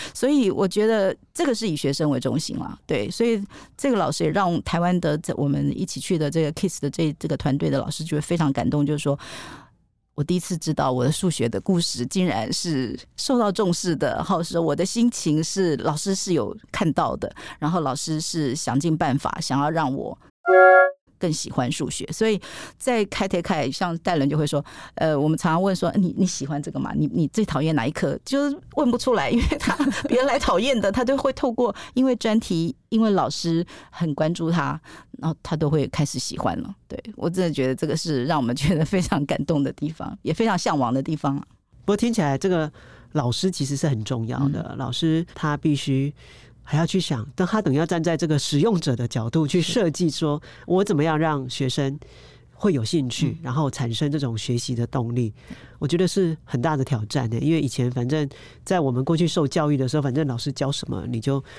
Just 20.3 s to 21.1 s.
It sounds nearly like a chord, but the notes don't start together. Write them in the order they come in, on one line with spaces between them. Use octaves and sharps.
F5 F#4 C#5